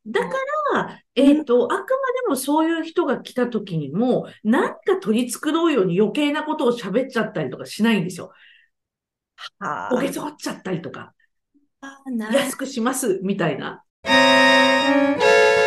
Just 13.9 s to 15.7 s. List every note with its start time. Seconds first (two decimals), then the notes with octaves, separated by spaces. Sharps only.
14.07 C4 C#5 E5 A#5 D#6 A#6
14.85 C#4 D4
15.20 A4 B4 C#5 F5